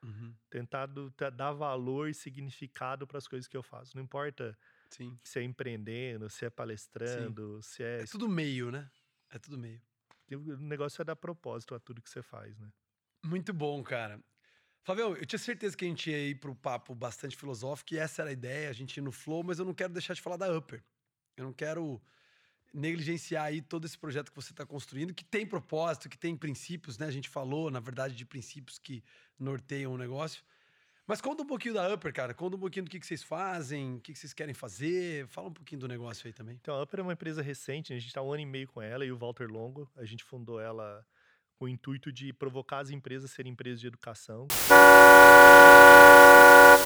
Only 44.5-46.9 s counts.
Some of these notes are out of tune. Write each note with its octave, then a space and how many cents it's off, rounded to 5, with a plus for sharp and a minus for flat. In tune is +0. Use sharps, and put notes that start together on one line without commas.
D4 -40 F#4 +0 B4 -20